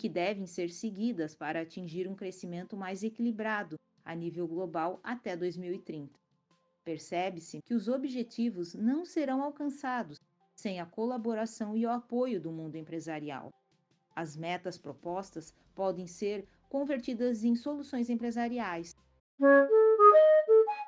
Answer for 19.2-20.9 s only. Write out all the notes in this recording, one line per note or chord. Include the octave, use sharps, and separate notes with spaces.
C#4
A4
G#4
D#5
A4
G#5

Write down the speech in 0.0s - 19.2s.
que devem ser seguidas para atingir um crescimento mais equilibrado a nível global até 2030. Percebe-se que os objetivos não serão alcançados sem a colaboração e o apoio do mundo empresarial. As metas propostas podem ser convertidas em soluções empresariais,